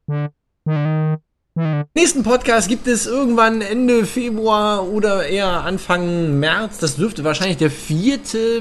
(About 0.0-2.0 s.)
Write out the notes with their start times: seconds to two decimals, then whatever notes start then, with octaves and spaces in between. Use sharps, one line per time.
0.08 D3
0.66 D#3
0.76 D3
0.85 D#3
1.56 E3
1.65 D#3
1.73 D3